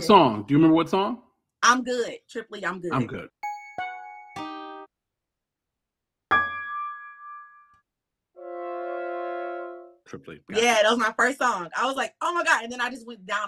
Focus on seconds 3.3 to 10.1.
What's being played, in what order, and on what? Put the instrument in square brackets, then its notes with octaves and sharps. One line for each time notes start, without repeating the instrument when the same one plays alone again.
[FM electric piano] G#5 C#7
[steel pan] F#5
[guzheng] D#4 G4
[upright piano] D6 G#6
[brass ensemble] F4 C5 C#5 E5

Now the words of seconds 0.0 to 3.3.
song? Do you remember what song? I'm good. Trip Lee, I'm good. I'm good,